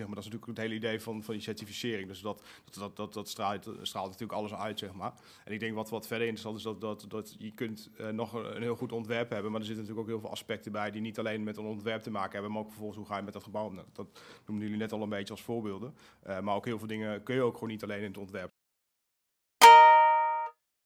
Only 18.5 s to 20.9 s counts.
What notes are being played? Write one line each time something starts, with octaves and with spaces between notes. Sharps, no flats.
A#4 D#5